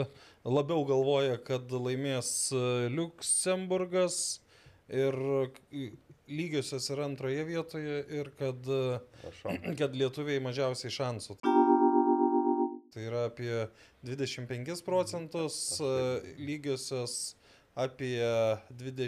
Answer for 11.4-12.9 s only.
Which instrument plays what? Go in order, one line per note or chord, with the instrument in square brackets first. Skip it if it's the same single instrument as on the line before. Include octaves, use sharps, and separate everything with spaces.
[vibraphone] B3 D4 F4 G4 G5 A#5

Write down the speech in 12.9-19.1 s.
Tai yra apie 25 procentus, lygiosios apie